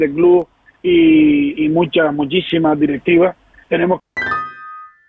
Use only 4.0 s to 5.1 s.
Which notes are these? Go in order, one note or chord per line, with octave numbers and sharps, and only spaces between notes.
D#6 G6 A6 B6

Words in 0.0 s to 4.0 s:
del club y, y, muchas, muchísimas directivas, tenemos